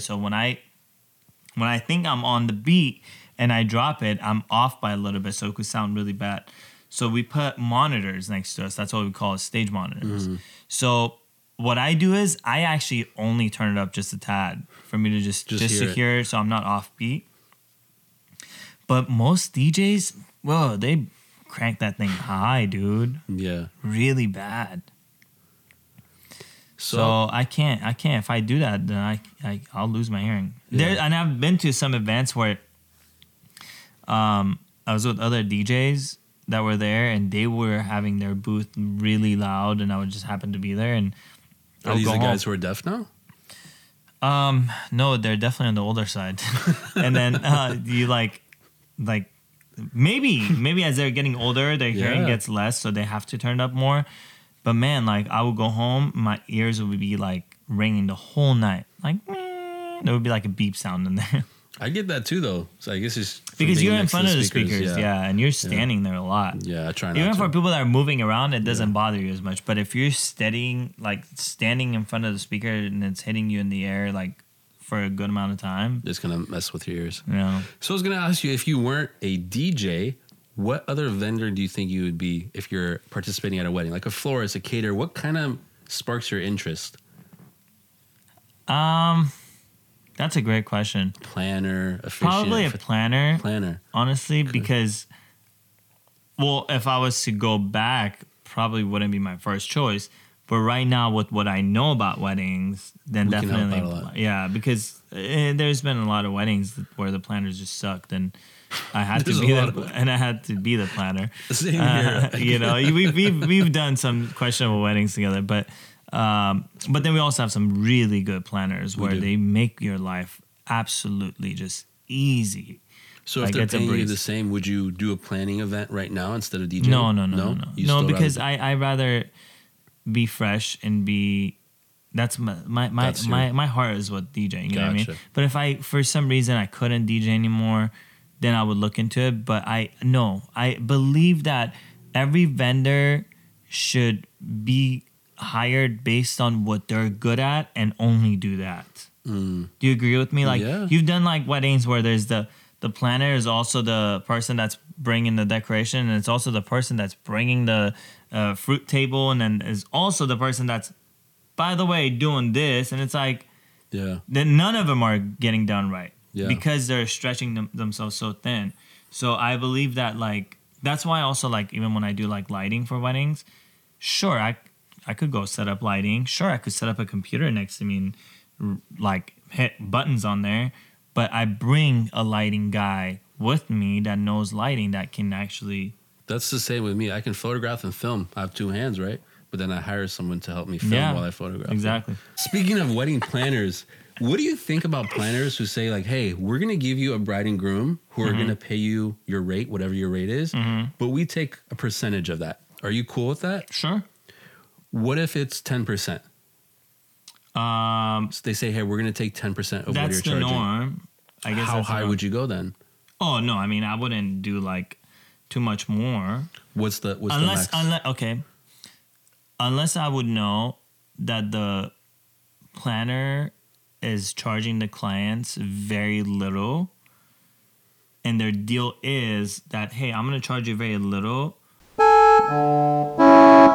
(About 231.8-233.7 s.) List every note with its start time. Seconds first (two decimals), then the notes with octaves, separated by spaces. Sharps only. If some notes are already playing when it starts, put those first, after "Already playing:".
231.99 A4 G#5
232.49 D3
233.19 C#4 E4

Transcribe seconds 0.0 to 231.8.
So when I when I think I'm on the beat and I drop it, I'm off by a little bit, so it could sound really bad. So we put monitors next to us. That's what we call stage monitors. Mm-hmm. So what I do is I actually only turn it up just a tad for me to just Just just, hear to it. hear it, so I'm not off beat. But most DJs, whoa, they crank that thing high, dude. yeah. Really bad. So, So I can't, I can't. If I do that, then I, I I'll lose my hearing. There, Yeah. and I've been to some events where, um, I was with other DJs that were there, and they were having their booth really loud, and I would just happen to be there, and are these the guys home. who are deaf now? Um, no, they're definitely on the older side, and then uh, you like, like maybe maybe as they're getting older, their hearing Yeah. gets less, so they have to turn up more. But man, like I would go home, my ears would be like ringing the whole night, like. there would be like a beep sound in there I get that too, though. So I guess it's because you're in front of the speakers, yeah. and you're standing there a lot. Yeah, I try not Even to. for people that are moving around, it doesn't bother you as much. But if you're steadying, like standing in front of the speaker and it's hitting you in the air, like for a good amount of time, it's gonna mess with your ears. know, So I was gonna ask you if you weren't a DJ, what other vendor do you think you would be if you're participating at a wedding, like a florist, a caterer? What kind of sparks your interest? um, that's a great question. Planner, Probably a planner, planner. honestly, because, well, if I was to go back, probably wouldn't be my first choice. But right now, with what I know about weddings, then We definitely, out a lot. yeah, because eh, there's been a lot of weddings where the planners just sucked, and I had to be the, and I had to be the planner. Same Uh, here. you know, we've, we've we've done some questionable weddings together, but um, but then we also have some really good planners where they make your life absolutely just easy. So if Like, they're paying you the same, would you do a planning event right now instead of DJing? No, no, no, no, no, You no, because I I rather be fresh and be. That's my my my, That's my, my heart is what DJing. You know what I mean? But if I for some reason I couldn't DJ anymore, then I would look into it. But I no, I believe that every vendor should be hired based on what they're good at and only do that. Mm, Do you agree with me? Like Yeah. you've done like weddings where there's the the planner is also the person that's bringing the decoration, and it's also the person that's bringing the uh, fruit table, and then is also the person that's, by the way, doing this, and it's like yeah. then none of them are getting done right Yeah. because they're stretching them, themselves so thin. So I believe that like that's why also like even when I do like lighting for weddings, sure I I could go set up lighting. Sure I could set up a computer next to me and r- like hit buttons on there, but I bring a lighting guy with me that knows lighting that can actually That's the same with me. I can photograph and film. I have two hands, right? But then I hire someone to help me film Yeah, while I photograph. exactly. Speaking of wedding planners, what do you think about planners who say like, "Hey, we're going to give you a bride and groom who are Mm-hmm. going to pay you your rate, whatever your rate is, but we take a percentage of that." Are you cool with that? Sure. What if it's 10%? Um So they say, "Hey, we're going to take 10% of what that's you're the charging." norm. I guess How that's high would you go then? Oh no, I mean I wouldn't do like too much more. What's the what's unless the unless okay. Unless I would know that the planner is charging the clients very little and their deal is that hey, I'm to charge you very little,